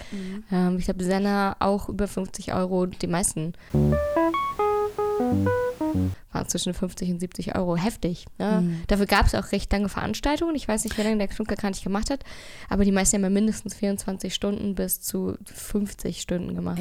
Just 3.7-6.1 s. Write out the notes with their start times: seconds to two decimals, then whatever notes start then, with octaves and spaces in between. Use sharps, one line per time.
3.74 D2
3.92 D5
4.16 E4
4.34 C#6
4.59 G#4
4.98 G#4
5.20 B3
5.32 G2
5.46 B4
5.81 D#4
5.95 F#2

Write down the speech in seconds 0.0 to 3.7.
Mhm. Ähm, ich glaube, Senna auch über 50 Euro. Die meisten